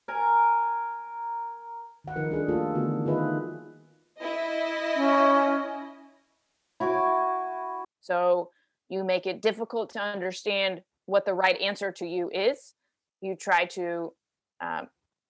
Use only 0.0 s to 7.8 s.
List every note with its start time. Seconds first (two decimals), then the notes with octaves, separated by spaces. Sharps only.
0.08 A#4 G#5 A#5
2.04 D#3 F#5
2.16 D#3 F3 D#4 A#4 B4
2.30 G3 D4 G#4 A4
2.48 A3 A#3 F4 G4 A4
2.74 D3 E3 A3 B3 F#4
3.06 D#3 F4 G#4 B4 D#5 E5
4.19 E4 D#5
4.96 C#4
6.80 E4 F#4 G#5 D6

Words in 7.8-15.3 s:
So you make it difficult to understand what the right answer to you is. You try to, um,